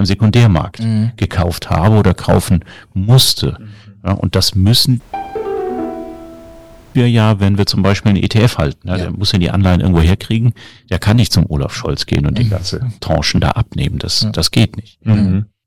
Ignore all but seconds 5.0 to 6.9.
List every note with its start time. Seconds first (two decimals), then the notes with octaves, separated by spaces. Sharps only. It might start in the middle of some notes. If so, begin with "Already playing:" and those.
5.14 G5
5.35 A4
5.45 G4
5.57 F#4
5.67 B3
5.78 E4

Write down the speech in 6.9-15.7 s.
wir ja, wenn wir zum Beispiel einen ETF halten. Ja, ja. Der muss ja die Anleihen irgendwo herkriegen. Der kann nicht zum Olaf Scholz gehen und die ganze Tranchen da abnehmen. Das, ja. das geht nicht. Mhm.